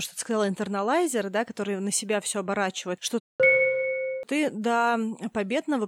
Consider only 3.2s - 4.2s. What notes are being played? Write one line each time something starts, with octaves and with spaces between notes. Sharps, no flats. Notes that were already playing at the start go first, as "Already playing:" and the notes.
C5 C#7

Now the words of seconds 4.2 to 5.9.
ты до победного